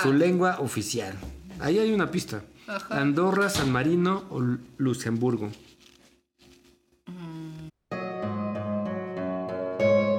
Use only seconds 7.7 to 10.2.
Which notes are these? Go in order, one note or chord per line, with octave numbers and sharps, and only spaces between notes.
F#3 D#5
G#2
G#2
F#3
F#2
F#2
G#2 C#5